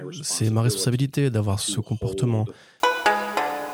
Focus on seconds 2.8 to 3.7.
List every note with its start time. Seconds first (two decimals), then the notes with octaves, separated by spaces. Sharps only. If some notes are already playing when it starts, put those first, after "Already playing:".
2.83 B4
3.06 G#3
3.37 D3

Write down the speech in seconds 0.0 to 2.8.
c'est ma responsabilité d'avoir ce comportement